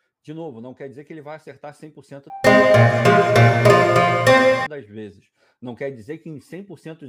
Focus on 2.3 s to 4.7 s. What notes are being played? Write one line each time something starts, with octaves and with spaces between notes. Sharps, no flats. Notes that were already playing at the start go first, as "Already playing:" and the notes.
Already playing: G5
G#3 C4
A#2
F3 G#3
A#2
G#3
F3
F3
C4